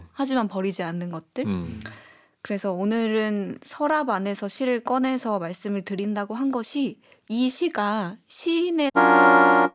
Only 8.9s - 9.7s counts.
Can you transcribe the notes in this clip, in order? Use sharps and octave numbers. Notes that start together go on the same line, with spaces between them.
F#3 C#4 D4 F4 A#4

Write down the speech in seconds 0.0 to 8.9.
음. 하지만 버리지 않는 것들. 음. 그래서 오늘은 서랍 안에서 시를 꺼내서 말씀을 드린다고 한 것이 이 시가 시인의